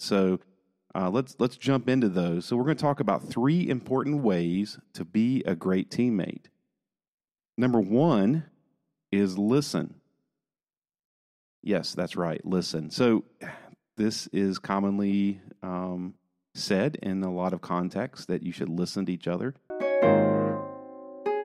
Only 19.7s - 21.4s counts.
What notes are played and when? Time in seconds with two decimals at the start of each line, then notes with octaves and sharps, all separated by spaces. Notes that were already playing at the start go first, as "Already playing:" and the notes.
Already playing: D#4 F#4
19.80 C#4 C#5
20.02 G#2 D#3 A#3 C4 F4 C5
21.26 G#4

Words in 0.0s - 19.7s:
So uh, let's let's jump into those. So we're going to talk about three important ways to be a great teammate. Number one is listen. Yes, that's right. Listen. So this is commonly um, said in a lot of contexts that you should listen to each other.